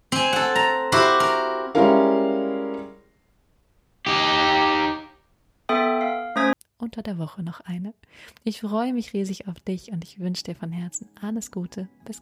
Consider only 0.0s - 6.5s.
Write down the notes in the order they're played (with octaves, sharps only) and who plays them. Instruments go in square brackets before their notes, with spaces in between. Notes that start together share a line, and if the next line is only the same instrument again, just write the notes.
[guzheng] C4 G#5
A4 F#5
A#5
E4 F#4 G4 C5
A#4
[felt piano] G3 G#3 C#4 E4 A#4 F5
[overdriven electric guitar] D#4 G4
[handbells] B3 A4 E5 G5 D#6
F5
A3 C#4 C5 D#6 G#6 B6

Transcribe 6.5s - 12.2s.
unter der Woche noch eine. Ich freue mich riesig auf dich und ich wünsche dir von Herzen alles Gute. Bis